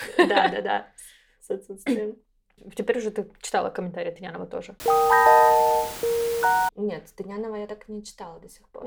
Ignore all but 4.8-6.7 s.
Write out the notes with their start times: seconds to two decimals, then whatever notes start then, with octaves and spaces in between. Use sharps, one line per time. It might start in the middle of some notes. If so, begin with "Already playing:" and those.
4.86 A#4 G5 D#6
5.10 A5 B5 D#6 G6 A#6
5.26 A#4 D#5 F#5 A5
6.03 A#4
6.43 F#5 A#5 F#6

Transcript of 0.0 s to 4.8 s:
Да, да, да, с отсутствием. Теперь уже ты читала комментарии Тынянова тоже?